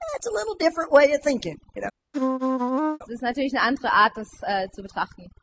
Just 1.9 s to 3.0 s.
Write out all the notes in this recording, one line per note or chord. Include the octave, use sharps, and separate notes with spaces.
D4
C4
C4
B3
C4
D#4